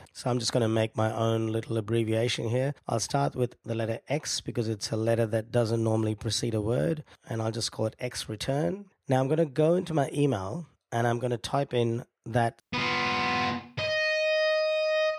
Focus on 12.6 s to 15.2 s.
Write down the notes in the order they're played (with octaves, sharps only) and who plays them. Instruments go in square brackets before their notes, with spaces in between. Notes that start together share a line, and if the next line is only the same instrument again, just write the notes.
[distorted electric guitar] B3 F4
D#5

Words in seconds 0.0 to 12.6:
So I'm just going to make my own little abbreviation here. I'll start with the letter X because it's a letter that doesn't normally precede a word, and I'll just call it X return. Now I'm going to go into my email and I'm going to type in that